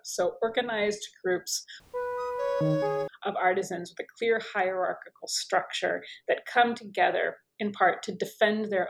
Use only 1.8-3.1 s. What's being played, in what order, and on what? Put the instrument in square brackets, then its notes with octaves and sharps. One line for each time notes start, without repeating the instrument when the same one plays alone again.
[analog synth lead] B4
[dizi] D#6
C#5
[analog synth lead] D#3
G#4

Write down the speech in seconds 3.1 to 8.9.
of artisans with a clear hierarchical structure that come together in part to defend their